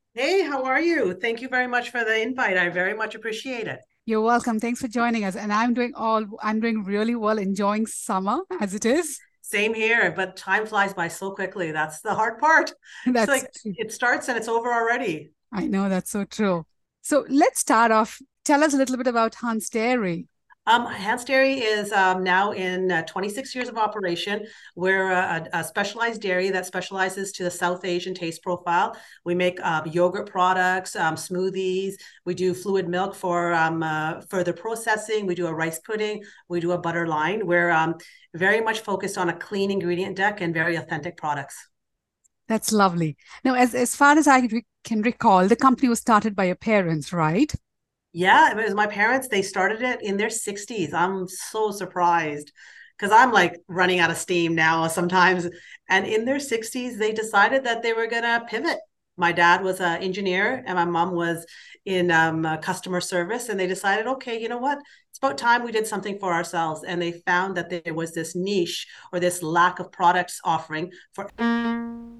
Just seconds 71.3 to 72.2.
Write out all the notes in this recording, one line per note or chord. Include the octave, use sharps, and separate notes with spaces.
A#3